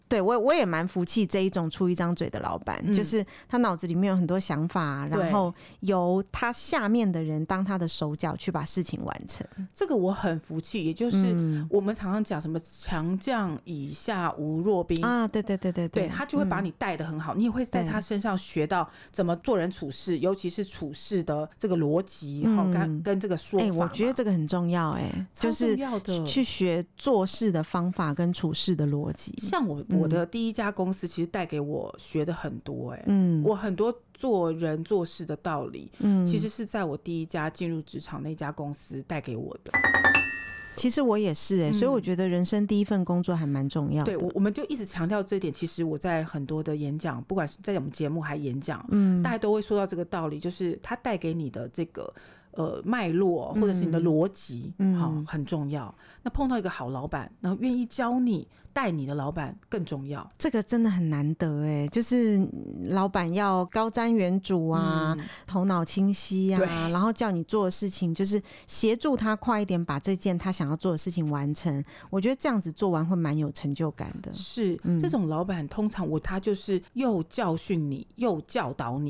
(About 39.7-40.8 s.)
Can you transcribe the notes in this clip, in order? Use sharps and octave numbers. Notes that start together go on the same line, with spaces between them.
B6
A#6
A#6
A6
E7